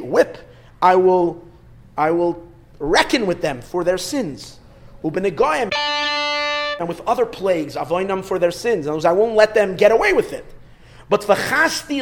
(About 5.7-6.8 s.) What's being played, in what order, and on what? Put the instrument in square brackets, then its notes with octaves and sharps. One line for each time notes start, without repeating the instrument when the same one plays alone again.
[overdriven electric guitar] D5 A5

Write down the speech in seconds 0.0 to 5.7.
whip. I will, I will reckon with them for their sins. Ubenegoyim